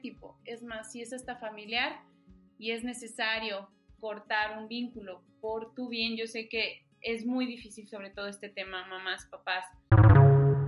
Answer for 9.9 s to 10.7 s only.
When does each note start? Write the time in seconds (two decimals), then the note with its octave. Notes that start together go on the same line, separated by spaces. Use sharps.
9.92 A2
9.97 G#2
10.03 A2
10.09 G2
10.15 C#3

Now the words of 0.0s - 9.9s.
tipo, es más, si es hasta familiar y es necesario cortar un vínculo por tu bien, yo sé que es muy difícil sobre todo este tema, mamás, papás,